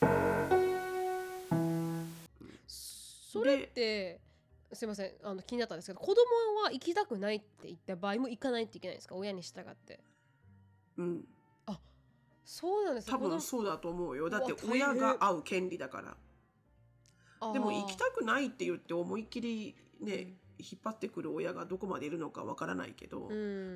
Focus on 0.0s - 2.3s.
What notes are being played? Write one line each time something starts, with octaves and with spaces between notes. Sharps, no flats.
F#1
F#4
E3